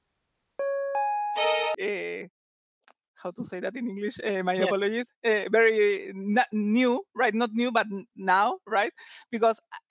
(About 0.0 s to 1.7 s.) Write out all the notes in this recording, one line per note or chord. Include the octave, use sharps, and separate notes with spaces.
C#5
G#5
A4 A#4 D#5